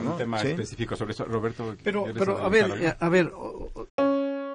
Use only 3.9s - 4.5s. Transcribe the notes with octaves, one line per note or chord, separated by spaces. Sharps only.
C#4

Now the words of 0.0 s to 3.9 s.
Que un tema específico sobre eso, Roberto. Pero, pero a ver, eh, a ver,